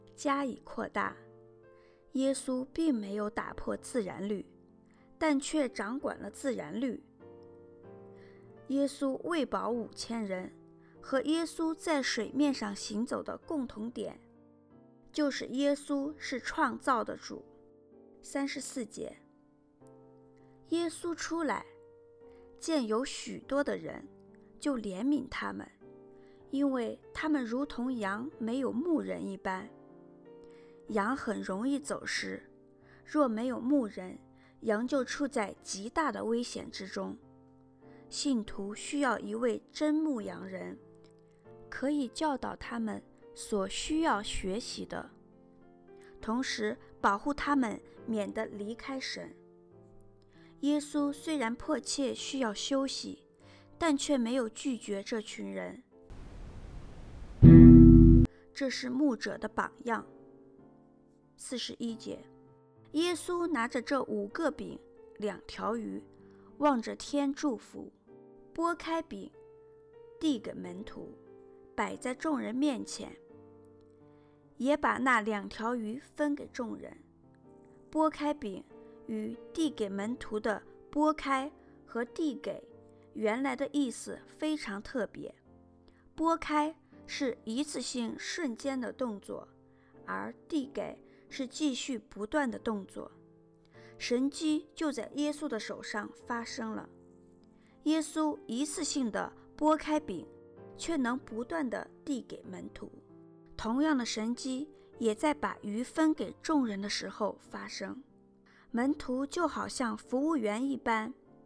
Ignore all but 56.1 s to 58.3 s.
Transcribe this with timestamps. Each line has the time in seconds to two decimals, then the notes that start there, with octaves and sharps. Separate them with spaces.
57.42 G1 C3 E3 B3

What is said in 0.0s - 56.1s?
加以扩大。耶稣并没有打破自然律，但却掌管了自然律。耶稣喂饱五千人和耶稣在水面上行走的共同点，就是耶稣是创造的主。三十四节，耶稣出来，见有许多的人，就怜悯他们，因为他们如同羊没有牧人一般。羊很容易走失，若没有牧人，羊就处在极大的危险之中。信徒需要一位真牧羊人，可以教导他们所需要学习的，同时保护他们免得离开神。耶稣虽然迫切需要休息，但却没有拒绝这群人，